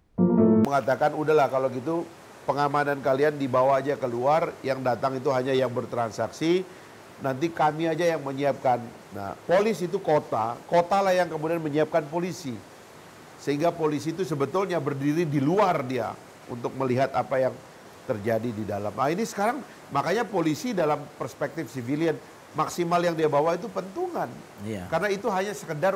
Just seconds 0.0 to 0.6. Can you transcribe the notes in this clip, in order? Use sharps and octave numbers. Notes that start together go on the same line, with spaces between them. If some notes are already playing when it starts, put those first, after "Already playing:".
F3 A#3
A#3
A2 A3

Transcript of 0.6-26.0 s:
mengatakan udahlah kalau gitu pengamanan kalian dibawa aja keluar, yang datang itu hanya yang bertransaksi, nanti kami aja yang menyiapkan. Nah, polis itu kota, kota lah yang kemudian menyiapkan polisi. Sehingga polisi itu sebetulnya berdiri di luar dia untuk melihat apa yang terjadi di dalam. Nah ini sekarang makanya polisi dalam perspektif civilian maksimal yang dia bawa itu pentungan. Iya. Karena itu hanya sekedar